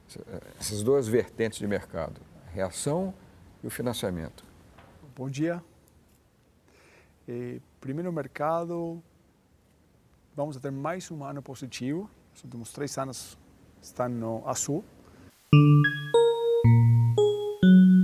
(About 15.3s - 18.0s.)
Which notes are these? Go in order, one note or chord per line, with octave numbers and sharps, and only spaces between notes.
D3
G#6
A#4
A#2
G#4
F#3